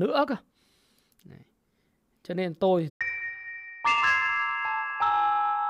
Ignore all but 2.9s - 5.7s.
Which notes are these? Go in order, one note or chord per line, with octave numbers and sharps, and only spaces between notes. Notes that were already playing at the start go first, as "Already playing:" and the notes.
A#6 D7
A#5 D6 A6 C7 E7 F7
C6 E6 G#6 A6
A5
G#5 A#5 E6